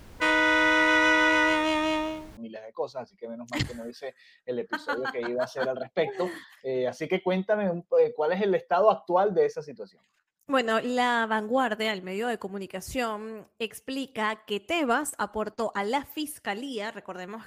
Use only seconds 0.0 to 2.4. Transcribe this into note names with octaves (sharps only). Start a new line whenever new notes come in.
D#4 B4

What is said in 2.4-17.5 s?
miles de cosas, así que menos mal que no hice el episodio que iba a hacer al respecto. Eh, así que cuéntame eh, cuál es el estado actual de esa situación. Bueno, la vanguardia, el medio de comunicación, explica que Tebas aportó a la fiscalía, recordemos